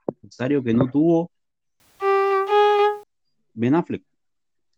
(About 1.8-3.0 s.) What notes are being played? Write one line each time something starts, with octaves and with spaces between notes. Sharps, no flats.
G4
G#4